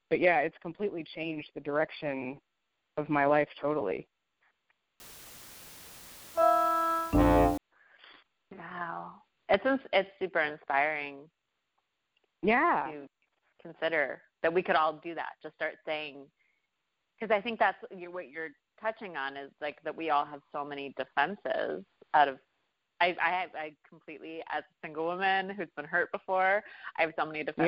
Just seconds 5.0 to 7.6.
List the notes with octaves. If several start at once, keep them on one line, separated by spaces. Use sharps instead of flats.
E4 E5 F5
A1 F2 D4